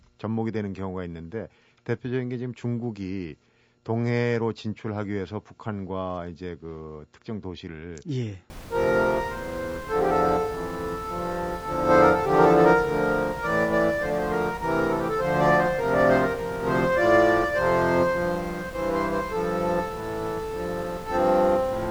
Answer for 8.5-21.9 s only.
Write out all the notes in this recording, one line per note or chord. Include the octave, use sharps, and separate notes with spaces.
D2 C3 F3 A#4
E2 E3 C5
E2 D3 F3 A4
G4
A4
F2 E3
G2 F3
E2 D3 F3
C5
A#4
A4
E2 D3 F3 G4
A#4
A4
A4
A#4
D2 D3 F3
A2 E3 D5
D5
D2 D3 F3 C5
D5
C5
A#4
D2 C3 E3 A#4
A4
G4
A4
D2 D3 F3 C5
D5
C5
D2 C3 F3 A#4
D5
C5
A#4
D2 C3 F3 A#4
C5
A2 F3 D5
F2 C3 F3 C5
G2 F3
G2 E3 C5
C5
C5
G2 F3 A4
A2 E3
G2 F3
G2 F3 C4
A2 F3